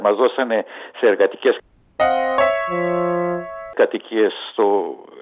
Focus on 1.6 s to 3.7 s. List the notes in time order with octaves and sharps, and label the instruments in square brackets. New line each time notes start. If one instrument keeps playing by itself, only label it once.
[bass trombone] C4 [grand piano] D#5 F5 F#5
[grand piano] C#5 E5
[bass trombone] F3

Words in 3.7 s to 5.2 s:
κατοικίες στο